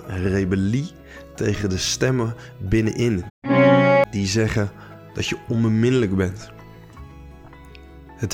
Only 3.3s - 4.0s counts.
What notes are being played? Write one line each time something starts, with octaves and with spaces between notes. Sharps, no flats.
C3 F#3 C4 C#4